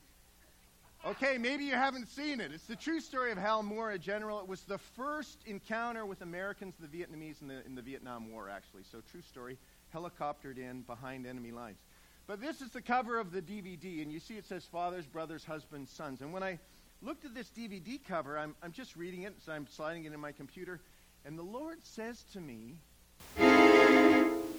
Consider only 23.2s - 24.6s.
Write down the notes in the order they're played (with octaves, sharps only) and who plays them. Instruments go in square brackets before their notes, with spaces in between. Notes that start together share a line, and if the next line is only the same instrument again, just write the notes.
[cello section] C4 D#4 E4 G#4 A4 F5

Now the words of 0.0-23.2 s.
Okay, maybe you haven't seen it. It's the true story of Hal Moore, a general. It was the first encounter with Americans, the Vietnamese, in the, in the Vietnam War, actually. So, true story. Helicoptered in behind enemy lines. But this is the cover of the DVD, and you see it says fathers, brothers, husbands, sons. And when I looked at this DVD cover, I'm, I'm just reading it, so I'm sliding it in my computer, And the Lord says to me,